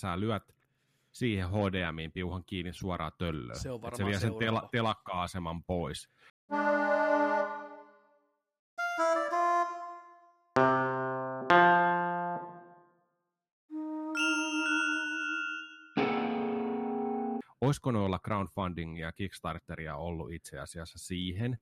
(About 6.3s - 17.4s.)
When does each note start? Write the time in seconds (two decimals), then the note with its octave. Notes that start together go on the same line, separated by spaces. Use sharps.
6.51 G#3 D4
8.78 F5
8.98 E4
9.15 D5
9.32 F4
10.56 C3
11.50 F3
13.71 D#4
14.15 F6 E7 F7
14.66 F#6
15.97 A#3 C4 G#4 A4 B4 F#5